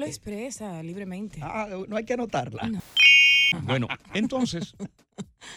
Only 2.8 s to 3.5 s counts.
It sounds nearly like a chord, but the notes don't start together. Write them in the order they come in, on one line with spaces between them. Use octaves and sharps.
G7 D#7 C#7 F7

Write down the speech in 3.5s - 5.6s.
Bueno, entonces,